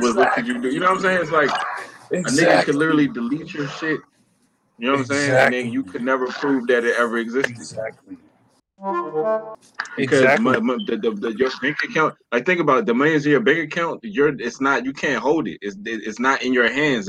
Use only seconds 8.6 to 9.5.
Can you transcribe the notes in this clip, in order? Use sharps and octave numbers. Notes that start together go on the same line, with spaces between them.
G3
F4
D#3
D#3
A3